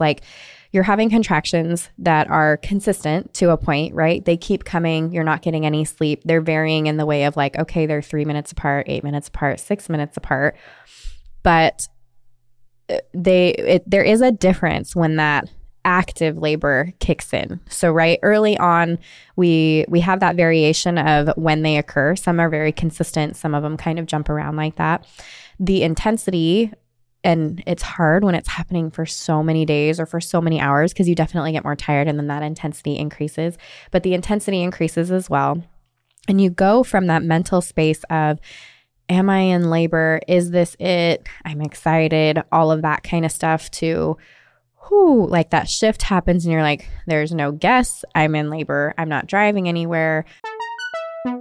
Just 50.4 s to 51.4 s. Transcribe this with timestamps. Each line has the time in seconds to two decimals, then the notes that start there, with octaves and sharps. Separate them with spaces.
50.44 A4
50.60 A#5
50.78 F#6
50.94 E5
51.25 B3